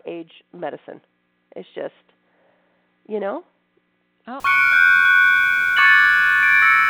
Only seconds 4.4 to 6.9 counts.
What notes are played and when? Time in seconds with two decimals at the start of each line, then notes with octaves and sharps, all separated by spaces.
4.44 C#6 F6 F#6 C#7 D7
4.72 F#6 G6
5.05 F#6
5.77 C#6 D6 G#6 A6 C#7 F#7
6.43 G#6 D7
6.62 E6 A#6 C#7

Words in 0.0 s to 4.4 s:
age medicine. It's just you know, Oh,